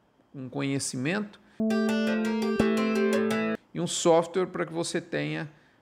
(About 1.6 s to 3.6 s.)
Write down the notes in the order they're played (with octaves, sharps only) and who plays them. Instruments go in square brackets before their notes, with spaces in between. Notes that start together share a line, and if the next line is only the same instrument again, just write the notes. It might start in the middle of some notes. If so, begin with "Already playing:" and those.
Already playing: [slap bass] A3
[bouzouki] G4
D4
F3
A#3
G4
[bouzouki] E3 [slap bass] A3
[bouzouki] C4
G3
A2
E3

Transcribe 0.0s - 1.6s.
um conhecimento